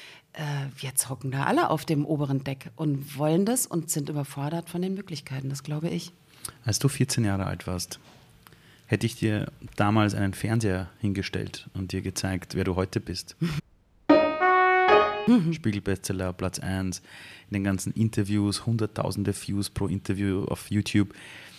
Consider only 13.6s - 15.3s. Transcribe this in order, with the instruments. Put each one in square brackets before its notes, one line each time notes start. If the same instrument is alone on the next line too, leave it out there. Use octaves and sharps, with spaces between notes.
[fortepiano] D#4
[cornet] F#4
[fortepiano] G#4 D#5